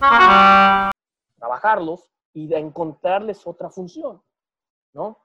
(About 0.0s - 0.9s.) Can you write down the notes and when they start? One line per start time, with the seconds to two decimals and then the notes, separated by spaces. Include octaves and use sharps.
0.02 C#4
0.11 A#3
0.19 F#4
0.27 G3